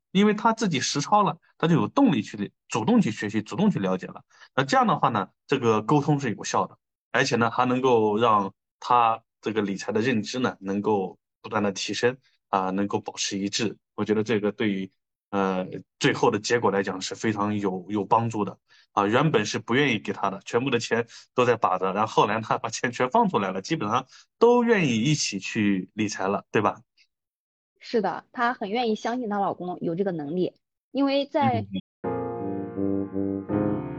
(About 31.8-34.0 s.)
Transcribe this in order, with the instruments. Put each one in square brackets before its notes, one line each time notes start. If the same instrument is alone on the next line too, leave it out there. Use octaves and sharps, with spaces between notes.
[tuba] F2 [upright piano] A#2 F3 A#3 F4 G#4
[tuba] G2
G2
G2
[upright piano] D2 C3 F3 [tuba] G#2